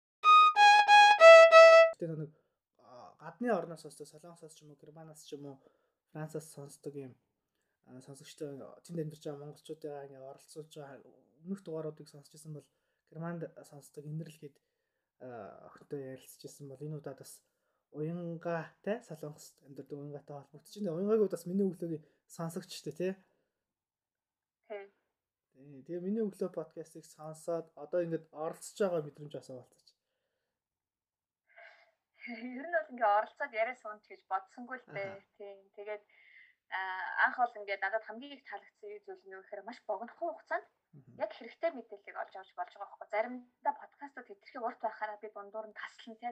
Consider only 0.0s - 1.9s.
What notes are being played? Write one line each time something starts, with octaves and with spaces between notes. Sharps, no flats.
D#6
G#5
G#5
E5
E5